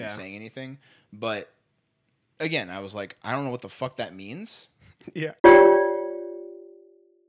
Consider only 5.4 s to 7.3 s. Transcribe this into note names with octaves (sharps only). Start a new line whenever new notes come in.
F4 G4 C#5 D5 G5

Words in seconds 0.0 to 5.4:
he's saying anything. But again, I was like, I don't know what the fuck that means. yeah.